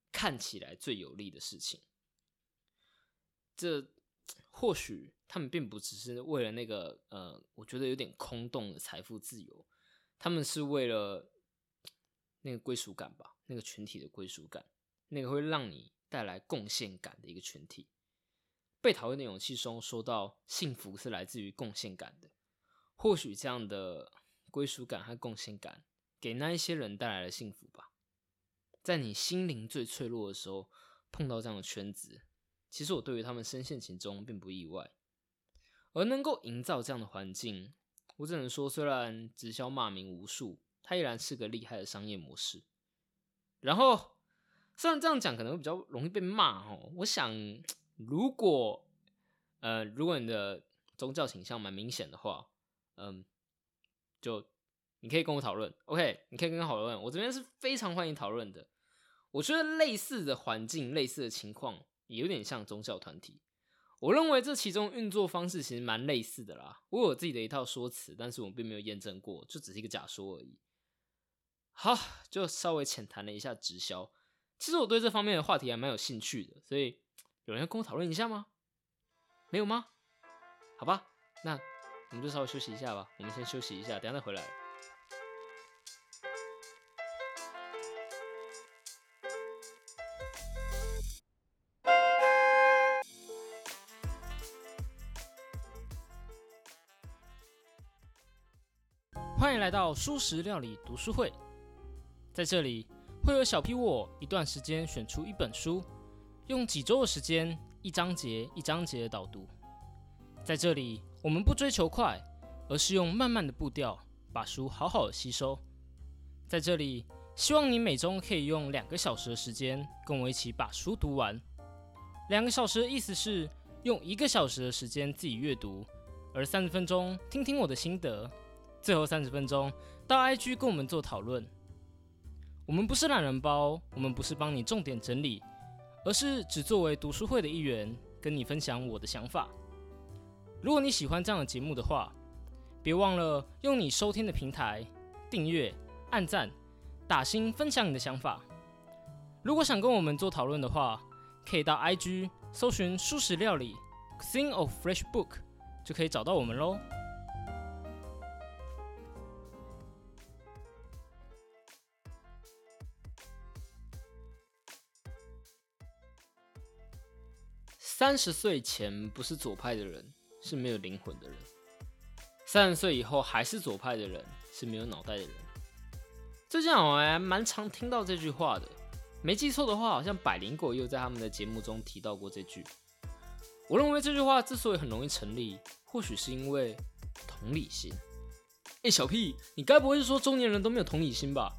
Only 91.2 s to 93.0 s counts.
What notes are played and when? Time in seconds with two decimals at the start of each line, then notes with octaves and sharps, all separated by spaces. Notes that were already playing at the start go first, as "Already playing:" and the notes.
91.86 C5 F5
92.20 C5 G#5